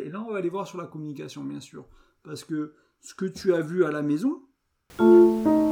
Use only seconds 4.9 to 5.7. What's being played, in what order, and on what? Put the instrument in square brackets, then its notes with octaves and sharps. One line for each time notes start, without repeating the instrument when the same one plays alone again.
[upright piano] A3 [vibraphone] F4
[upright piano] D#4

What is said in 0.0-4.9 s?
Et là, on va aller voir sur la communication, bien sûr. Parce que ce que tu as vu à la maison,